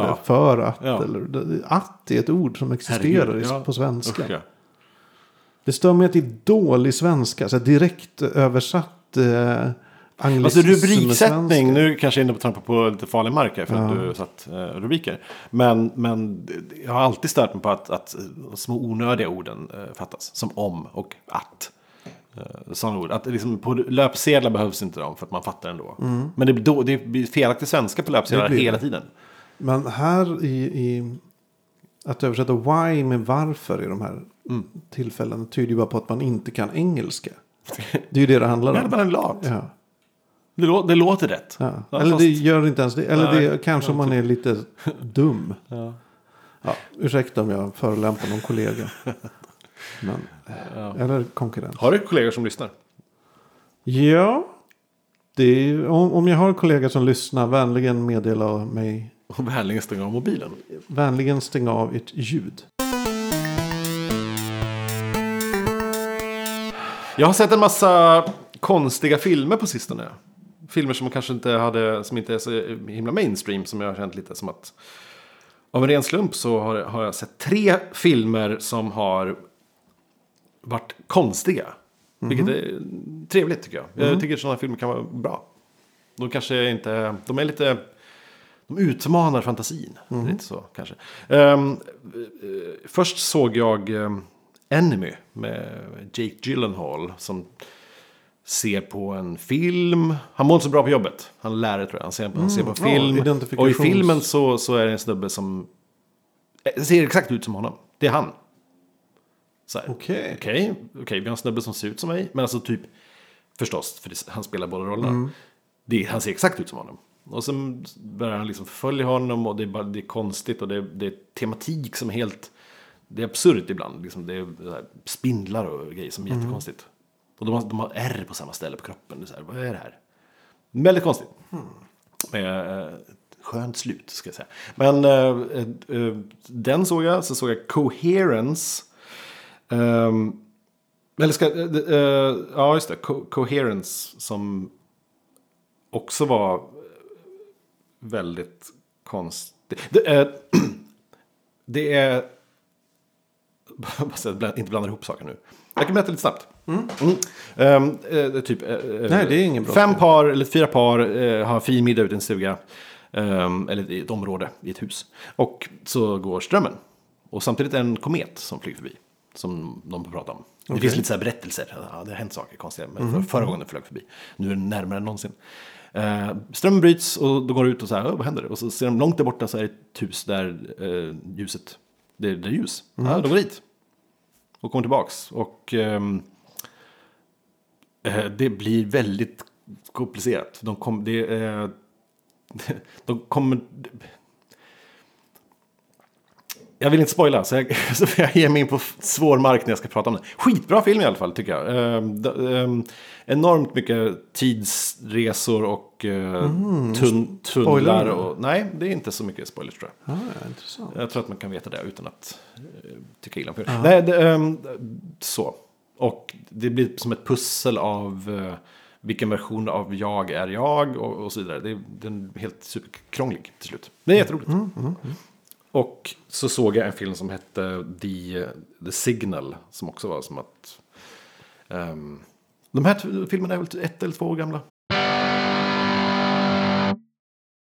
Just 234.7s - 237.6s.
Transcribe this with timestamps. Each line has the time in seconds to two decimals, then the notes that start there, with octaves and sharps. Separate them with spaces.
234.91 G3 B3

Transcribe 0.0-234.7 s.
eller för att. Ja. Eller, att är ett ord som existerar Herregud, ja. på svenska. Usch. Det står med att det är dålig svenska. Så direkt översatt eh, Alltså rubriksättning, nu kanske jag är inne på trampa på lite farlig mark här för att Ja. du satt eh, rubriker. Men, men jag har alltid stört mig på att, att små onödiga orden eh, fattas. Som om och att. Eh, sådana ord. Att liksom på löpsedlar behövs inte de för att man fattar ändå. Men det då, det blir felaktig svenska på löpsedlar Mm. Hela tiden. Men här i, i att översätta why med varför i de här Mm. tillfällena tyder ju bara på att man inte kan engelska. Det är ju det det handlar om. man är lat. Ja. Det, lå, det låter rätt. Ja. Ja, Eller fast- det gör inte ens det. Eller Nej, det kanske man är lite dum. Ja. Ja, ursäkta om jag förolämpar någon kollega. Men, Eller konkurrent. Har du kollegor som lyssnar? Ja. Är, om, om jag har en kollega som lyssnar, vänligen meddela mig. Och vänligen stänga av mobilen. Vänligen stänga av ert ljud. Jag har sett en massa konstiga filmer på sistone. Filmer som kanske inte hade, som inte är så himla mainstream som jag har känt lite som att. Av en ren slump så har, har jag sett tre filmer som har varit konstiga. Vilket är trevligt tycker jag. Jag tycker sådana filmer kan vara bra. De kanske inte, de är lite, de utmanar fantasin. Lite så kanske. Eh, först såg jag um, Enemy med Jake Gyllenhaal. Som ser på en film. Han mår inte så bra på jobbet. Han är lärare tror jag. Han ser, han ser på ja, film. identifikations- och i filmen så, så är det en snubbe som eh, ser exakt ut som honom. Det är han. Okej. Okej, okej, vi har en snubbe som ser ut som mig. Men alltså typ, förstås, för det, han spelar båda rollerna. Det, han ser exakt ut som honom. Och sen börjar han liksom följa honom och det är, bara, det är konstigt och det, det är tematik som är helt... Det är absurt ibland. Liksom det är spindlar och grejer som är jättekonstigt. Och de har, de har ärr på samma ställe på kroppen. Det är så här, vad är det här? Väldigt konstigt. Med eh, skönt slut, ska jag säga. Men eh, eh, eh, den såg jag. Så såg jag Coherence. Ehm, eller ska, eh, eh, ja, just det. Co- Coherence som också var väldigt konstig. Det, är- det är... inte blandar ihop saker nu. Jag kan berätta lite snabbt. Mm. Det är typ, Nej, det är ingen bra Fem par, eller fyra par, har fin middag ute i en stuga. ehm, eller i ett område, i ett hus. Och så går strömmen. Och samtidigt en komet som flyger förbi. Som de pratar om. Det finns lite så här berättelser. Ja, det har hänt saker konstiga. Men för, förra gången den flög förbi. Nu är den närmare än någonsin. Eh, strömmen bryts och då går det ut och så här, "Åh, vad händer? Och så ser de långt där borta så är det ett hus där eh, ljuset, det, det är ljus. Ja, de går dit. Och kommer tillbaks. Och ehm, eh, det blir väldigt komplicerat. De, kom, det, eh, de kommer... Jag vill inte spoila, så jag, så jag ger mig in på svår mark när jag ska prata om det. Skitbra film i alla fall, tycker jag. Ehm, ehm, enormt mycket tidsresor och uh, tun, tunnlar. Och, nej, det är inte så mycket spoilers tror jag. Ah, intressant. Jag tror att man kan veta det utan att eh, tycka illa om film. Nej, det, ehm, så. Och det blir som ett pussel av eh, vilken version av jag är jag och, och så vidare. Det, är- den är helt superkrånglig till slut. Det är jätteroligt. Och så såg jag en film som hette The, The Signal. Som också var som att... ehm, de här filmerna är väl ett eller två år gamla.